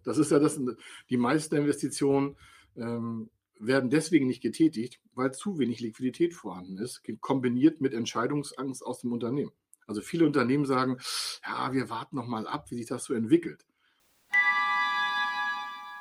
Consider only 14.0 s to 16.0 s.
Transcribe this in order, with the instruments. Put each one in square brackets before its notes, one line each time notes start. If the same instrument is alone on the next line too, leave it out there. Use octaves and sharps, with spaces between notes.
[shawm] G#5 [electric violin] B5 D6 [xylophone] B6